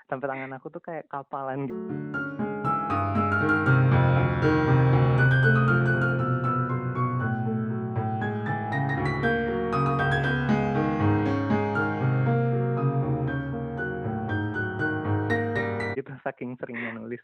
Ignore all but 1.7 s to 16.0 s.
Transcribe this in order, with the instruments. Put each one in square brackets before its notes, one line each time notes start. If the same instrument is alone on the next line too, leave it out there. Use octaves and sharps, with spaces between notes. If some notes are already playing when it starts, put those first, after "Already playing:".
Already playing: [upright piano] F#3 A3
D3
C#4 F6
G#3
E3 E6
G2 D#6
G#3 E6
F6
D#3
F6
C3 F6
F2
D2
D#3
C3
D2
C3 F#6
G6
A3 F#6
D#6
F3 F6
F#6
C3
F6
B2 E6
B3 E6
F#3 C6
B2 C#6
A2 F#6
A3
F#3
A2
G#3 G#6
E3 A6
C#3 A#6
A#6
D2
B6
A#3 G6
F#3
C#3 D#6
D#6
C#2 G6
G#6
B3 G6
G#3
D#3
G#2
C#4
G#3
D#3 F6
C3
A#3
F#3
C#3 D#6
D#2
C#4 G6
A#3
F#3 F#6
A2
G#2 G6
F#3 F#6
D#3 F#6
G#2
A#3 A#6
G3 A#6
B6